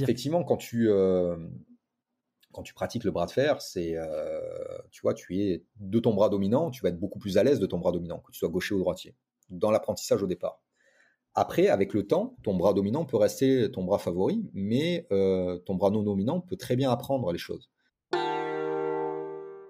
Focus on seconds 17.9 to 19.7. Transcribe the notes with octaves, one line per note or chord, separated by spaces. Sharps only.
D#3 G3 F4 F#5 G5 A5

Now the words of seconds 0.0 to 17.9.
Effectivement, quand tu, euh, quand tu pratiques le bras de fer, c'est, tu vois, tu es de ton bras dominant, tu vas être beaucoup plus à l'aise de ton bras dominant, que tu sois gaucher ou droitier, dans l'apprentissage au départ. Après, avec le temps, ton bras dominant peut rester ton bras favori, mais euh, ton bras non dominant peut très bien apprendre les choses.